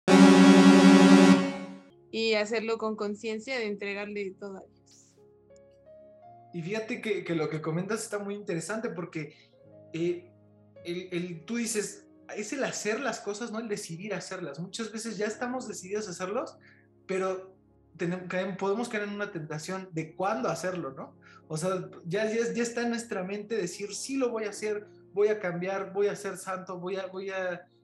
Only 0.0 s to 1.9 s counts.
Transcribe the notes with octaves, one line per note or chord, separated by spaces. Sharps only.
F#3 G3 C#4